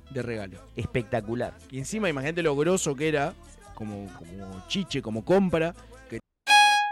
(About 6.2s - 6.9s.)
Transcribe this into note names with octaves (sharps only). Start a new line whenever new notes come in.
G#5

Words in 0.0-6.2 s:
de regalo. Espectacular. Y encima, imagínate lo grosso que era, como, como chiche, como compra, que